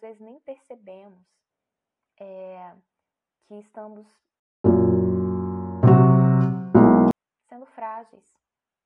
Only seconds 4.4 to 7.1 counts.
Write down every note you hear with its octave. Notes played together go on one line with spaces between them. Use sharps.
F#2 A#2
C3 F#3 F#4
B1 G#3 A#3 E4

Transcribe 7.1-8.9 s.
sendo frágeis.